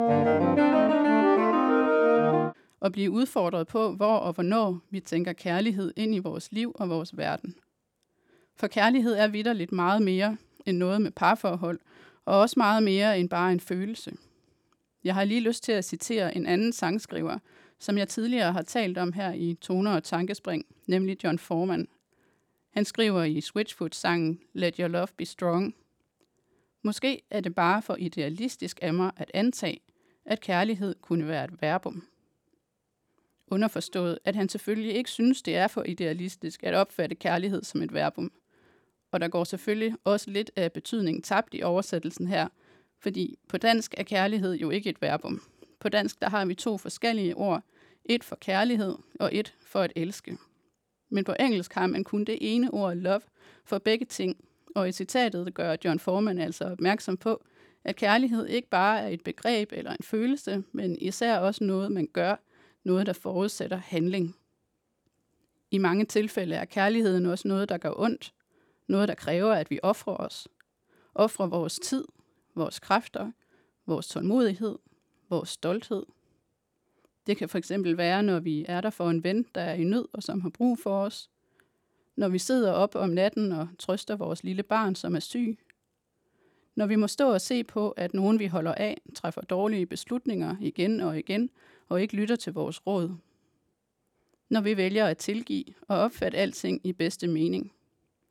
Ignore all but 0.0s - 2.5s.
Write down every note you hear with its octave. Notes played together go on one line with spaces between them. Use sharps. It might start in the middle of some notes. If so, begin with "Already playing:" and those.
Already playing: A#3
G2 D3
G2 D#3
F3 C4
C4 D4
A3 D#4
D4 D#4
A3 D4
G4
A3 F4
C4 D#4
A#4
A#4
A#3
D#3
A#3 F4